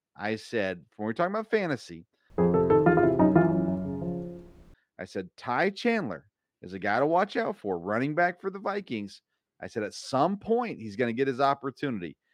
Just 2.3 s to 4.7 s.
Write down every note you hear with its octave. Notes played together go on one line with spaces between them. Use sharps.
F2 G#4
C3 A4
D#3 A4
E2 F4
F4
C3 E4
F#2 D#4
E3 F4
F#2
F#2
C#3
F3